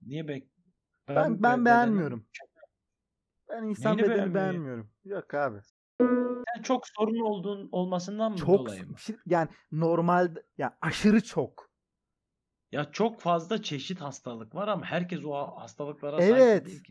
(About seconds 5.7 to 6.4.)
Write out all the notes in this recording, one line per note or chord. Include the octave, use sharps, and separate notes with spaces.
B3